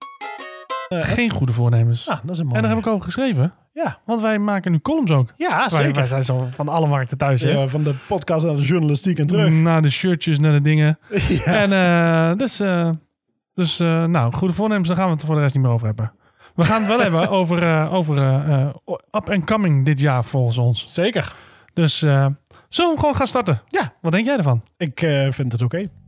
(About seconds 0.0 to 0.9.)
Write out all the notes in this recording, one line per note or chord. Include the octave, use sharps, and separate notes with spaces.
C#6
G#4 A4 E5 F5
F#4 C#5 D#5
B4 C5 E5 F5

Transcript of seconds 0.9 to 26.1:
eh, geen goede voornemens. ah, dat is een mooi. en daar heb ik over geschreven. Ja, Want wij maken nu columns ook. ja Wij, zeker. wij zijn zo van alle markten thuis, hè? Ja, van de podcast naar de journalistiek en terug. Naar de shirtjes, naar de dingen. Ja. En eh, dus, eh, dus eh, nou, goede voornemens, daar gaan we het voor de rest niet meer over hebben. We gaan het wel hebben over, eh, over eh, up and coming dit jaar volgens ons. Zeker. Dus zullen we gewoon gaan starten? Ja. Wat denk jij ervan? Ik vind het oké.